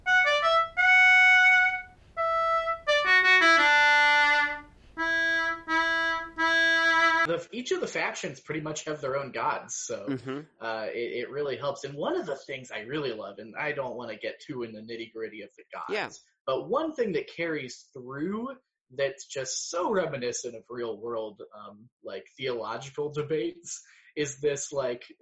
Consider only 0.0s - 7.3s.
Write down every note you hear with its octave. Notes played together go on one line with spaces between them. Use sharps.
F#5
D5
E5
F#5
E5
D5
F#4
F#4
E4
D4
E4
E4
E4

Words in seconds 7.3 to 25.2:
the each of the factions pretty much have their own gods, so hmm uh, it, it really helps. And one of the things I really love, and I don't want to get too in the nitty gritty of the gods, Yeah. but one thing that carries through that's just so reminiscent of real world, um, like theological debates is this like,